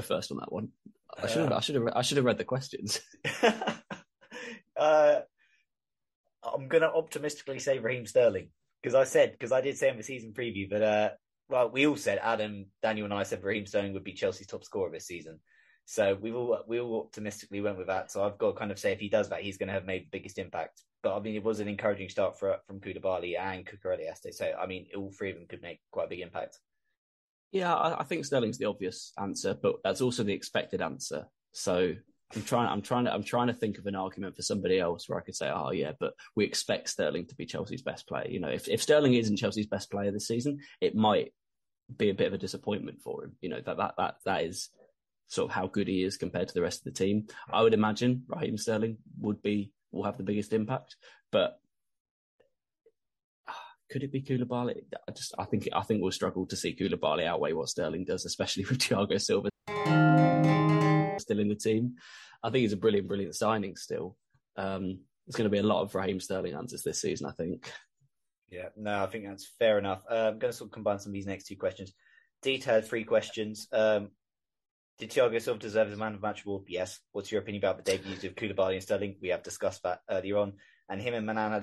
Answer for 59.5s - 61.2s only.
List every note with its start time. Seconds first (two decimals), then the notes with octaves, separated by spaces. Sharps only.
59.67 G#3
59.76 G3
59.85 D#3 F3
60.09 C4
60.17 G3
60.33 D#3
60.44 G3 G#3
60.57 D#3
60.69 G#3
60.80 D#3 G3